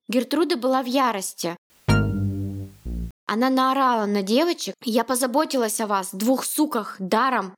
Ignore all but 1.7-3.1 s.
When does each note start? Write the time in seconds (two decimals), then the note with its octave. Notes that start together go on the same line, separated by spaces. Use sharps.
1.88 G#1 A3 A#4 F6
2.09 G2
2.85 A#1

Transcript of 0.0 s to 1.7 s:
Гертруда была в ярости.